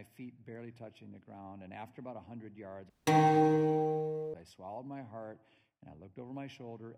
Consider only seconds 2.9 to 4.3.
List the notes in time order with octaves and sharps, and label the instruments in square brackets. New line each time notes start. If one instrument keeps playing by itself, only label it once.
[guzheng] D#3